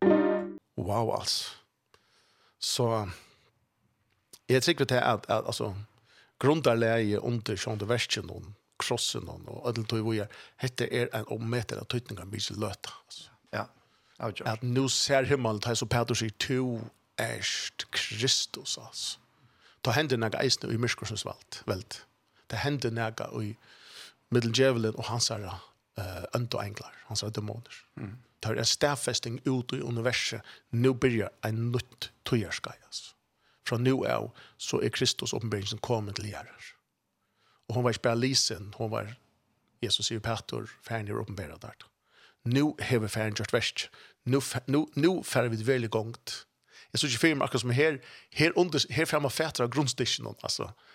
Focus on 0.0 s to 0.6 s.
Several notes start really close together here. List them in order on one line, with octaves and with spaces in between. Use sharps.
G3 F4 D#4 D4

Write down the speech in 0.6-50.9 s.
Wow, altså. Så jeg er sikker til at, at altså, grundarleie under sjående versen om krossen og ødel tog vi er, hette er en ommeter av tøytninga vi ikke løtta. Ja, avgjør. At nu ser himmelen, ta er så Peter sier, to erst Kristus, altså. Ta hendene eisne i myskorsens veld, veld det hender nega i middeldjevelen og hans herre uh, ønta englar, hans herre demoner Mm. Det er en stedfesting ut i universet. nu byrjar en nytt tøyerskai, altså. Fra nå av så er Kristus åpenberingen kommet til gjerrer. Og hon var ikke bare lisen, hon var Jesus sier Petor, ferdig er åpenberet der. nu har vi ferdig gjort verst. nu nu nu ferdig vi veldig gongt. Jeg synes ikke firma akkurat som her, her, under, her fremme fætter av grunnstisjonen, altså.